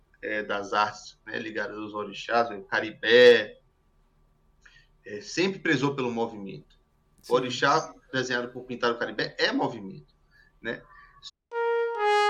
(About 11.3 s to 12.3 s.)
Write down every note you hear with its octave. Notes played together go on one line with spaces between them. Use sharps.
A#4
G#4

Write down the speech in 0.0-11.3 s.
é, das artes né, ligadas aos orixás, o caribé, é, sempre prezou pelo movimento. Sim. O orixá, desenhado por Pintado Caribé, é movimento. Né?